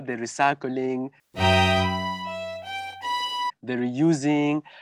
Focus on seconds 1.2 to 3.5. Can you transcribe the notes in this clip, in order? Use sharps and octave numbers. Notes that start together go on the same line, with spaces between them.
F#2 E5 G5 A#5 D#6 G6
B5
E5
G5
B5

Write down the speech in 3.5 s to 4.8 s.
the reusing,